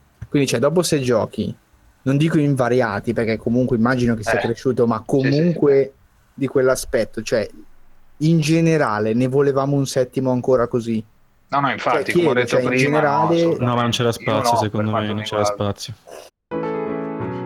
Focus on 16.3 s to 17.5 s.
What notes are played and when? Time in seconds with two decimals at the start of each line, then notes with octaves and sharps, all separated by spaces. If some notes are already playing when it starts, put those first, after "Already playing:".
16.51 E3 A3 C#4 E4 B4
16.63 A4
16.74 G#4
16.86 E3 A3 C#4 E4
17.20 B2 F#3 C#4